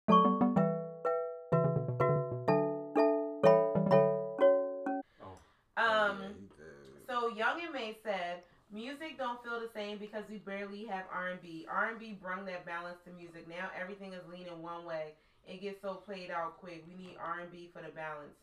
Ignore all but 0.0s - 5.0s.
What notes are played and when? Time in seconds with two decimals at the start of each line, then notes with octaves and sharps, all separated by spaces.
0.08 F#3 A3 A4 D5 A5 C#6
0.25 G3 B3
0.41 G3 B3
0.56 E3 G3 B4 E5 G5
1.05 B4 E5 G5
1.52 C#3 E3 F#4 B4 E5
1.64 C#3 E3
1.76 B2 D3
1.88 B2
2.00 C#3 F#4 B4 E5
2.09 D3
2.16 C#3
2.32 B2
2.48 D3 F#3 D4 A4 E5 A5
2.96 D4 A4 E5 A5
3.43 E3 G3 A4 C#5 E5 G5 B5
3.75 E3 G3
3.86 G3
3.91 D3 F#3 A4 C#5 E5 G5 B5
4.39 C#4 F#4 C#5
4.86 C#4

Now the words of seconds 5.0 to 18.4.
Oh. Um. Yeah, he did. So Young M.A said, "Music don't feel the same because we barely have R and B. R and B brung that balance to music. Now everything is leaning one way. It gets so played out quick. We need R and B for the balance.